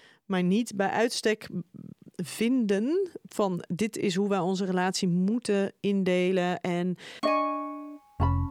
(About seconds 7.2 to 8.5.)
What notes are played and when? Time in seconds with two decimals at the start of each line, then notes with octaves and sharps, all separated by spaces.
7.23 D4 D#5 G#5 C#6
8.20 F1 C#4 A5 B5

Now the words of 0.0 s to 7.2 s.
Maar niet bij uitstek vinden van dit is hoe wij onze relatie moeten indelen. En